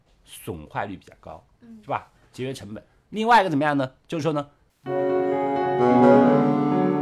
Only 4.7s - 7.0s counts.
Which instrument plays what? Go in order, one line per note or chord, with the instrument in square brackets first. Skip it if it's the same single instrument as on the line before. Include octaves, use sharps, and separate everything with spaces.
[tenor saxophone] C#3 [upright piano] F#4
[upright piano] F#4
G#4
F#4
[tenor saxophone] B2 [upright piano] G#4
[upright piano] C#4
[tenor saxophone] C#3 [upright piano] B3
[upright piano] G#3
[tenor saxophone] D3
[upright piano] F#3